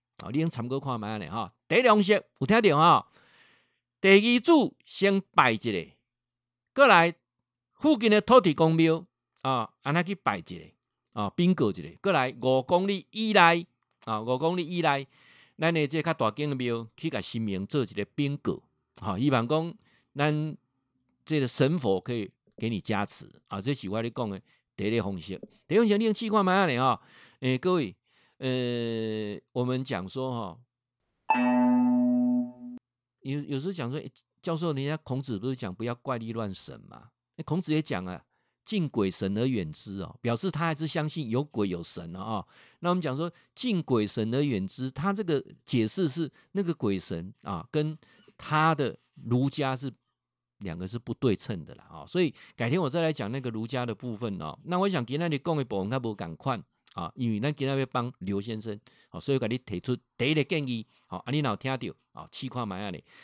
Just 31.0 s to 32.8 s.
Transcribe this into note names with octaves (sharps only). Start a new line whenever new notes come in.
B2 A5